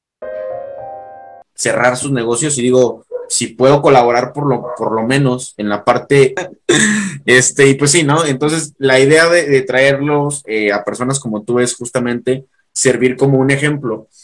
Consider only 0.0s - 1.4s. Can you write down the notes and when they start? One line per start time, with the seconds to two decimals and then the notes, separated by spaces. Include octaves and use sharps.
0.22 C5 D#5
0.50 C#5 F5
0.78 D#5 G5